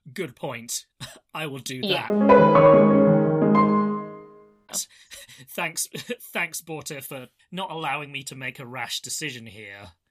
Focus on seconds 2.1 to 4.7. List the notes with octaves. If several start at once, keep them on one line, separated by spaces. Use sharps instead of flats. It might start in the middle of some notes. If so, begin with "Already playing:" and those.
Already playing: G#3
C#4
B4 B5
D#3
D#3 C#5 C#6
G#3
C#4
D#3
D#3
G#3
C6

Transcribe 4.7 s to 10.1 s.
that. thanks, thanks, Borta, for not allowing me to make a rash decision here."